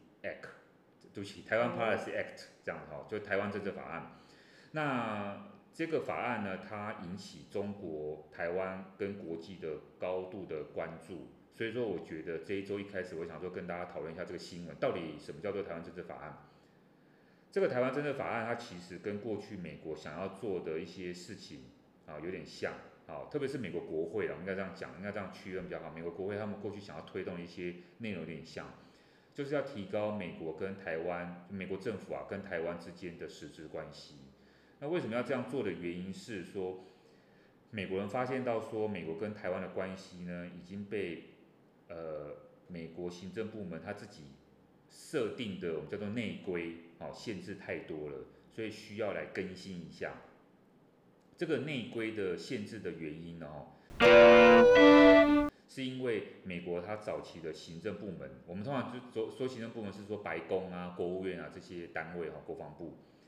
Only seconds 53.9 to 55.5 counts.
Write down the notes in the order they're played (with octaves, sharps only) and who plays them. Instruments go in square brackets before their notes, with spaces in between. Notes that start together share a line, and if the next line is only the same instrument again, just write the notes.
[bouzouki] D#3 D5 [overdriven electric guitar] A#3 F4 [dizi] B4
[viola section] D4 [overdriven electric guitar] E5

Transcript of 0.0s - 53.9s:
Act，对不起，台湾 Policy Act 这样哈，就台湾政策法案。那这个法案呢，它引起中国、台湾跟国际的高度的关注，所以说我觉得这一周一开始，我想说跟大家讨论一下这个新闻，到底什么叫做台湾政策法案？这个台湾政策法案，它其实跟过去美国想要做的一些事情啊有点像，啊，特别是美国国会啊，应该这样讲，应该这样区分比较好。美国国会他们过去想要推动一些内容有点像，就是要提高美国跟台湾、美国政府啊跟台湾之间的实质关系。那为什么要这样做的原因是说，美国人发现到说，美国跟台湾的关系呢，已经被呃美国行政部门他自己设定的我们叫做内规，好限制太多了，所以需要来更新一下。这个内规的限制的原因呢，